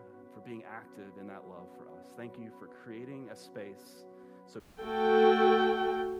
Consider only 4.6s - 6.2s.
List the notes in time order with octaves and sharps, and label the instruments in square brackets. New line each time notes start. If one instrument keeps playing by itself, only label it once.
[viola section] A3 F#4 A4 G5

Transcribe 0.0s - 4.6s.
for being active in that love for us. Thank you for creating a space so